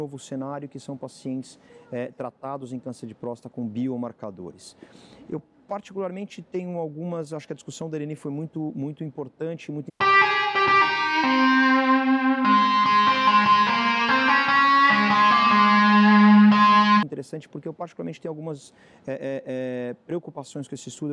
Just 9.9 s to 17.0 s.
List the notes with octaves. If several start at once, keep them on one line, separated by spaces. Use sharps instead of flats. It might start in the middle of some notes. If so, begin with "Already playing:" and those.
G4
G#4
G4
G4
D#4
C4
G#3
G#3
C4
G#3
G#3
A#3
C4
C#4
C#4
G#3
G#3
A#3
G#3
G#3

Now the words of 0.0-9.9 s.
novo cenário, que são pacientes é, tratados em câncer de próstata com biomarcadores marcadores. Eu particularmente tenho algumas, acho que a discussão da Irene foi muito, muito importante, muito